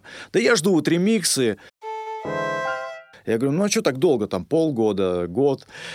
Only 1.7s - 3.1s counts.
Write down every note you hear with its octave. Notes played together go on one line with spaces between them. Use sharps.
A4
D3 E3 G#3 C5 E5
G5 F6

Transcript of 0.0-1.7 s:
Да я жду вот ремиксы.